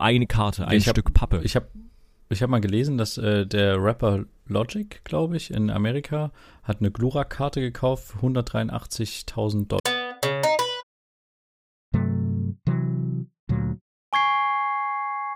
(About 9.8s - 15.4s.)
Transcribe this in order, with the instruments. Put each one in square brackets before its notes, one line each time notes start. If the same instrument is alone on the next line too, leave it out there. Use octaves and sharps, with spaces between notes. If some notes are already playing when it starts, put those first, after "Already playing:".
[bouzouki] B3
C#3
D#4
B4
[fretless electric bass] G2 C3 F#3 A3
C3 E3 F#3
D2 A#2 F#3
[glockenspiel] G#5 C#6 G#6 C7